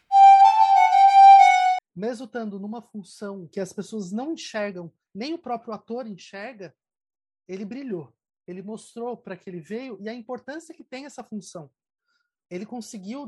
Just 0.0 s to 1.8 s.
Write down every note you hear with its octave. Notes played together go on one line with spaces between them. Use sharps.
G5
G5
A5
G5
F#5
G5
G5
F#5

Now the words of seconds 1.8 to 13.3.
mesmo estando numa função que as pessoas não enxergam, nem o próprio ator enxerga, ele brilhou. Ele mostrou para que ele veio e a importância que tem essa função. Ele conseguiu